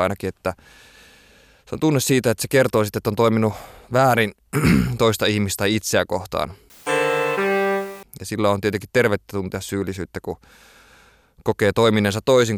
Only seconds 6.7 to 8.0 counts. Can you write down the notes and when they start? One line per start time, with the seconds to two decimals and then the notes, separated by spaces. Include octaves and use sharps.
6.87 D3 D#3 A4 C5
7.37 G3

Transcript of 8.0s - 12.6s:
Ja sillä on tietenkin tervettä tuntea syyllisyyttä, kun kokee toiminnansa toisin